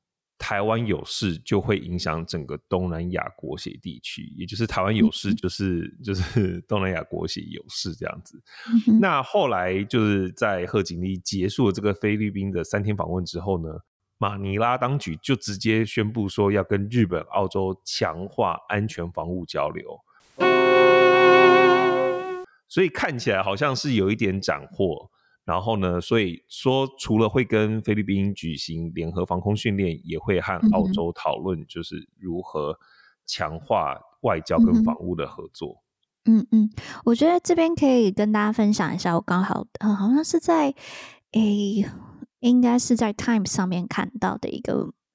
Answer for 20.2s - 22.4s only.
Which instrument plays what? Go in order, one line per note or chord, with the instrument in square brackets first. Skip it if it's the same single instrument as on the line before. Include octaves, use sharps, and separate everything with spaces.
[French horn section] C3 C5 [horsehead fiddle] F#4